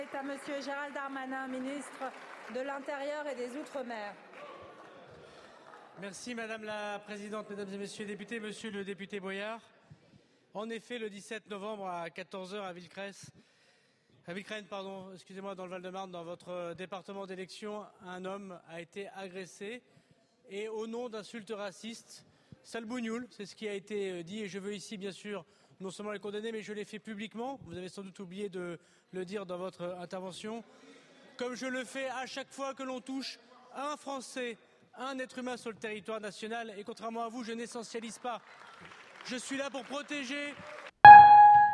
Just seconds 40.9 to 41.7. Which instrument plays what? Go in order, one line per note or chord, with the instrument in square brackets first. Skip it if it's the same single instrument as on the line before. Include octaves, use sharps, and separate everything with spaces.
[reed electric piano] G#5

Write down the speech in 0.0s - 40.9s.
est à Monsieur Gérald Darmanin, ministre de l'Intérieur et des Outre-mer. Merci Madame la Présidente, Mesdames et Messieurs les députés, Monsieur le député Boyard. En effet, le 17 novembre à 14h à Villecresse, à pardon, excusez-moi, dans le Val-de-Marne, dans votre département d'élection, un homme a été agressé et au nom d'insultes racistes, salbougnoul, c'est ce qui a été dit et je veux ici bien sûr non seulement les condamner, mais je l'ai fait publiquement. Vous avez sans doute oublié de le dire dans votre intervention. Comme je le fais à chaque fois que l'on touche un Français, un être humain sur le territoire national. Et contrairement à vous, je n'essentialise pas. Je suis là pour protéger